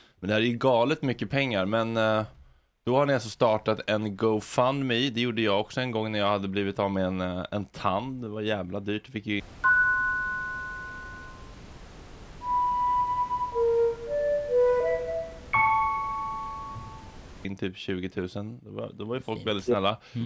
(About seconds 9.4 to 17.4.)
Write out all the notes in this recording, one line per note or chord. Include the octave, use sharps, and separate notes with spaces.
C6 F#6
B5
A#4
D5
B4
E5
A5 C#6 C#7